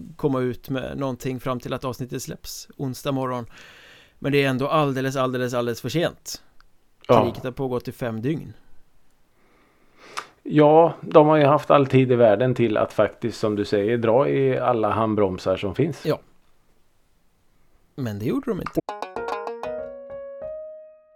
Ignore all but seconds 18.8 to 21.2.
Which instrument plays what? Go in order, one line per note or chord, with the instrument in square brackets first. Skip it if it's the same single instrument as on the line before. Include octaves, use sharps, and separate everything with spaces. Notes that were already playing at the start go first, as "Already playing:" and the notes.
[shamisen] G#3
F#3
[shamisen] F3 [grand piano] A#4
[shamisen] F#3
G#3
A#3
[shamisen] B3 [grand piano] D#5
[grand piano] C#5
C#5
D#5